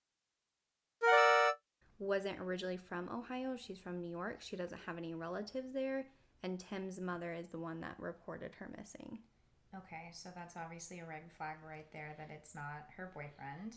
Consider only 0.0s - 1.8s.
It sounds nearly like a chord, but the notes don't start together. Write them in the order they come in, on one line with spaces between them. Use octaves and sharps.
A#4 F#5 D5 E6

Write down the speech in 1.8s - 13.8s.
wasn't originally from Ohio, she's from New York. She doesn't have any relatives there. And Tim's mother is the one that reported her missing. Okay, so that's obviously a red flag right there that it's not her boyfriend.